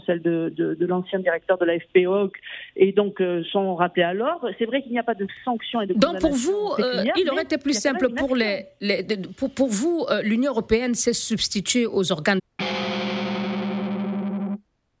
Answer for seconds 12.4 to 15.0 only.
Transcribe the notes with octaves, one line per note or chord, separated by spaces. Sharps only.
G3 G#3 F#4 C5 G#5